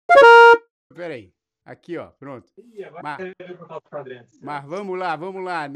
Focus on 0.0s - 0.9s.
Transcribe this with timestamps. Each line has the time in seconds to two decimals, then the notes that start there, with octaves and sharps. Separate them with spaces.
0.10 F5
0.16 C#5
0.22 A#4